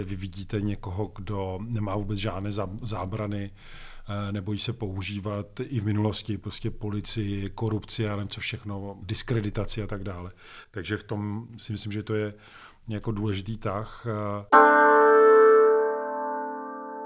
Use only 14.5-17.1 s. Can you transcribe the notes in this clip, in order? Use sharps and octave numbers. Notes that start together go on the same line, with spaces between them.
A3 C4 D4 A4